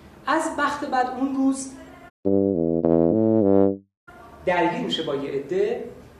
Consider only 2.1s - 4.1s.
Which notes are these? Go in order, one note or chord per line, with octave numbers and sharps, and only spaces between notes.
G2
E2
E2
A2
G2